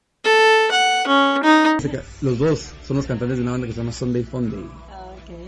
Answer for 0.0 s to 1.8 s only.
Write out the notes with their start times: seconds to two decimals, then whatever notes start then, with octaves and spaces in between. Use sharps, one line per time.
0.25 A4
0.72 F#5
1.07 C#4
1.44 D#4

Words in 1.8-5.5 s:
se los dos son los cantantes de una banda que se llama Sunday Funday. Ah, Ok,